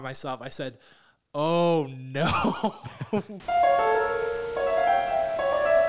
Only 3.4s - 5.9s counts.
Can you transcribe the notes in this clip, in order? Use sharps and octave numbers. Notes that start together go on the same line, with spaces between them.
F5
C#5
A4
A#4
C#5
E5
F5
G5
E5
C#5
D5
E5